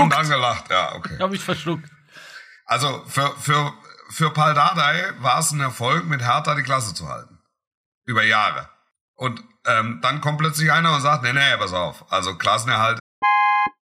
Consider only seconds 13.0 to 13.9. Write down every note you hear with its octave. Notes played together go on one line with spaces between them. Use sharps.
G#5 C6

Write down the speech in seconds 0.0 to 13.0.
und dann gelacht. Ja, okay. Ich habe mich verschluckt. Also für, für, für Paul Dardai war es ein Erfolg, mit Hertha die Klasse zu halten. Über Jahre. Und ähm, dann kommt plötzlich einer und sagt, nee, nee, pass auf. Also Klassenerhalt